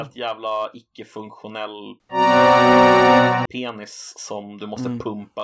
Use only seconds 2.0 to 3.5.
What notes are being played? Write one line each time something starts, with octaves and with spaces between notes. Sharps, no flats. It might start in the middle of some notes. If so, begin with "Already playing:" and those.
B2 F#3 C4 F#4 D5 A#5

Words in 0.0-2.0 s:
helt jävla icke-funktionell